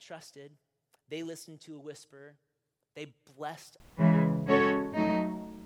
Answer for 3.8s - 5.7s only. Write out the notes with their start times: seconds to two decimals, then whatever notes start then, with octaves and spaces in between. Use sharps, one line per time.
3.98 C#3 E3 G#3
4.47 G#3 C#4 F#4 A4 C#5
4.94 F#3 A3 D#4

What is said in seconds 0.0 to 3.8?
trusted. They listened to a whisper, they blessed